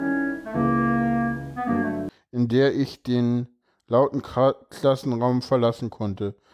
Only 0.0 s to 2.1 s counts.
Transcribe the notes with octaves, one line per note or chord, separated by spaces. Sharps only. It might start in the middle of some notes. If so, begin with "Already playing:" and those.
Already playing: D#3 G3 C#4 E4
A3
C#2 C#3 E3 A#3
B3
G2 D3 F#3 A#3
A3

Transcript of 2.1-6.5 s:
in der ich den lauten Klassenraum verlassen konnte.